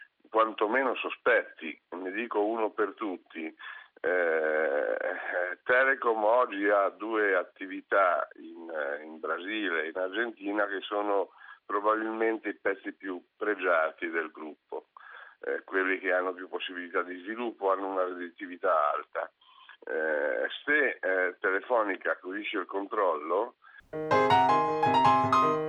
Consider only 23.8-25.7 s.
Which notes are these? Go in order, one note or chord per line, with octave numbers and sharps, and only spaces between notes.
D#3
C3 G#4 C5
C3 F#5 A#5
D#3 G#5 C6
D#3
C3 G#5
A#5
C3 G#5 C6
C3
C6 D#6
D#3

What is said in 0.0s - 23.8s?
quantomeno sospetti, ne dico uno per tutti. Eh, Telecom oggi ha due attività in, in Brasile e in Argentina che sono probabilmente i pezzi più pregiati del gruppo. Eh, quelli che hanno più possibilità di sviluppo hanno una redditività alta. Eh, se eh, Telefonica acquisisce il controllo,